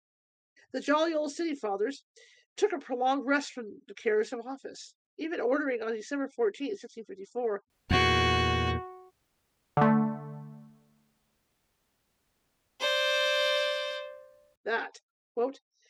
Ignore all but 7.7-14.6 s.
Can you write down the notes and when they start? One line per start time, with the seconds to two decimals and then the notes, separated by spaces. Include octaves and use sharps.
7.91 E2 A#2 F#4
9.77 D3 A3
12.80 C5 D5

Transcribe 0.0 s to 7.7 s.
The jolly old city fathers took a prolonged rest from the cares of office, even ordering on December 14, 1654,